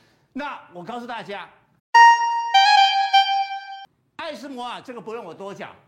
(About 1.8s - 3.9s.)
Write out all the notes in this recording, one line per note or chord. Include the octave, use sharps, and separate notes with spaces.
A#5
G5
G#5
G5
G5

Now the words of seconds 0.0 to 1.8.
那我告诉大家，